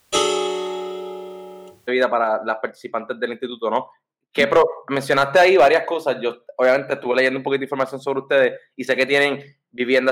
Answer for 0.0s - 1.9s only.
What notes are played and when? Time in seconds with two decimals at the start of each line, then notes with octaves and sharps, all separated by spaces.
0.13 F#3 D4 F#4 G#4 A4 D5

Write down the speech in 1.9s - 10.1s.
vida para las participantes del instituto, ¿no? Que mencionaste ahí varias cosas. Yo, obviamente, estuve leyendo un poquito de información sobre ustedes y sé que tienen vivienda